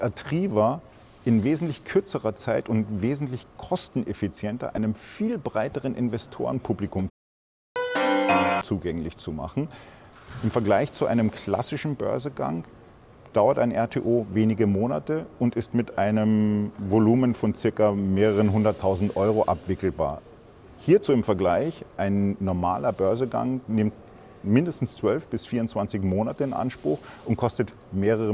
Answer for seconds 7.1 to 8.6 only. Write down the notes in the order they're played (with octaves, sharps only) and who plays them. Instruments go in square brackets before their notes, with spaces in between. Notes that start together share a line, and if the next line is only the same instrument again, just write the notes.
[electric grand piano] B4
[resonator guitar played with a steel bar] G3 C4 D4
[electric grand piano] F#2 F5 D#7